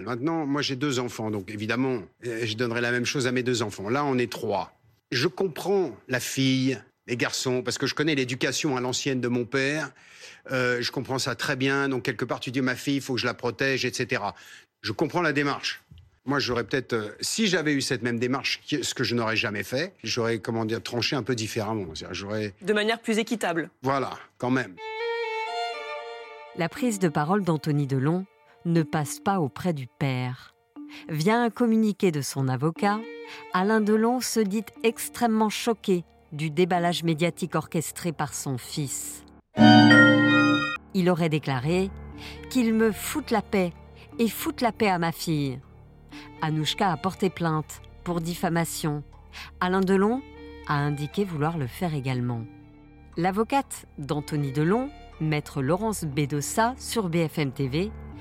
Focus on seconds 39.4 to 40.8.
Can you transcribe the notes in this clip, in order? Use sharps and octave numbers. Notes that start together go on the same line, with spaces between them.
D2 A#2 D4 D#4 F#5 G6
C5 F6 A#6 G7
D#6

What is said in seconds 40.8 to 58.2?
Il aurait déclaré qu'il me foute la paix et foute la paix à ma fille. Anouchka a porté plainte pour diffamation. Alain Delon a indiqué vouloir le faire également. L'avocate d'Anthony Delon, maître Laurence Bédossa sur BFM TV,